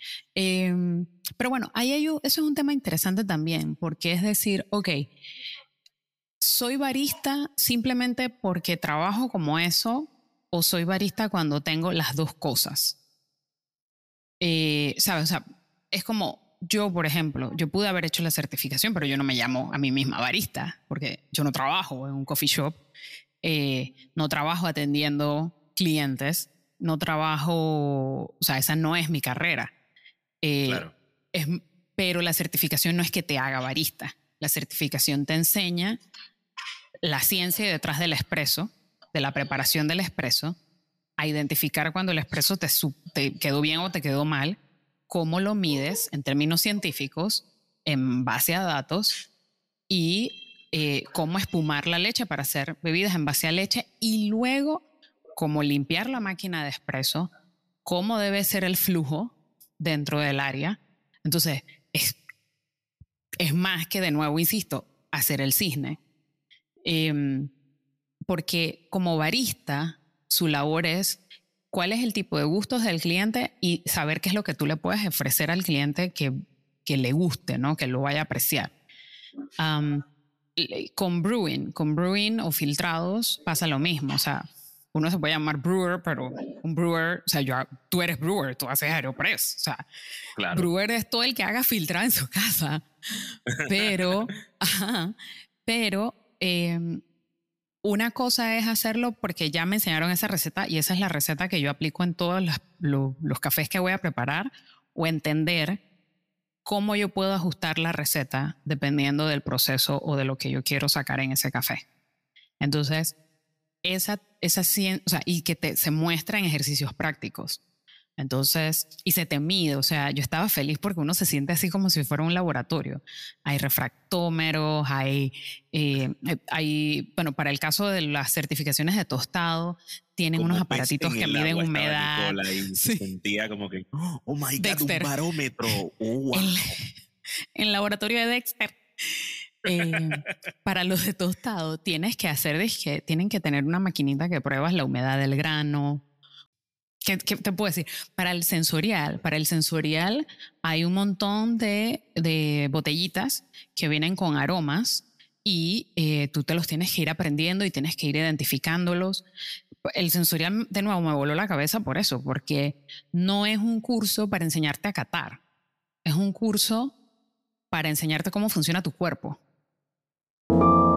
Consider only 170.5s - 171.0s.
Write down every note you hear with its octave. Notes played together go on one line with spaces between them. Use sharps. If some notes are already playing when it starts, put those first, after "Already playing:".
Already playing: F2 E3 A#3
D6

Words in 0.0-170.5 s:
Em, pero bueno, ahí hay, eso es un tema interesante también, porque es decir, ok, soy barista simplemente porque trabajo como eso, o soy barista cuando tengo las dos cosas. Eh, ¿Sabes? O sea, es como yo, por ejemplo, yo pude haber hecho la certificación, pero yo no me llamo a mí misma barista, porque yo no trabajo en un coffee shop, eh, no trabajo atendiendo clientes, no trabajo, o sea, esa no es mi carrera. Eh, claro. es, pero la certificación no es que te haga barista. La certificación te enseña la ciencia detrás del expreso, de la preparación del expreso, a identificar cuando el expreso te, te quedó bien o te quedó mal, cómo lo mides en términos científicos, en base a datos, y eh, cómo espumar la leche para hacer bebidas en base a leche, y luego cómo limpiar la máquina de expreso, cómo debe ser el flujo dentro del área. Entonces, es, es más que de nuevo, insisto, hacer el cisne. Em, porque como barista, su labor es cuál es el tipo de gustos del cliente y saber qué es lo que tú le puedes ofrecer al cliente que, que le guste, ¿no? que lo vaya a apreciar. con brewing, con brewing o filtrados pasa lo mismo. O sea, uno se puede llamar brewer, pero un brewer, o sea, yo, tú eres brewer, tú haces Aeropress. O sea, brewer es todo el que haga filtrar en su casa. Pero, pero em, una cosa es hacerlo porque ya me enseñaron esa receta y esa es la receta que yo aplico en todos los, cafés que voy a preparar o entender cómo yo puedo ajustar la receta dependiendo del proceso o de lo que yo quiero sacar en ese café. Entonces, esa, esa y que te, se muestra en ejercicios prácticos. Entonces, y se te mide, o sea, yo estaba feliz porque uno se siente así como si fuera un laboratorio. Hay refractómeros, hay, eh, hay, bueno, para el caso de las certificaciones de tostado, tienen unos aparatitos que miden humedad. Y sentía como que, oh my God, un barómetro. Oh, en, el laboratorio de Dexter. Eh, para los de tostado tienes que hacer, que tienen que tener una maquinita que pruebas la humedad del grano. ¿Qué, te puedo decir? Para el sensorial, para el sensorial hay un montón de, de botellitas que vienen con aromas y eh, tú te los tienes que ir aprendiendo y tienes que ir identificándolos. El sensorial, de nuevo, me voló la cabeza por eso, porque no es un curso para enseñarte a catar, es un curso para enseñarte cómo funciona tu cuerpo.